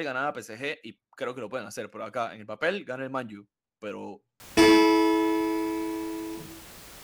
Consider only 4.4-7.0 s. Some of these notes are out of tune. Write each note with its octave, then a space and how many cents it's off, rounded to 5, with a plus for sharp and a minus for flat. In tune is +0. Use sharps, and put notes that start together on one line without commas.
E4 -15 A4 -35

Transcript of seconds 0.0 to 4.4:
ganaba PSG y creo que lo pueden hacer, pero acá en el papel gana el Manju, pero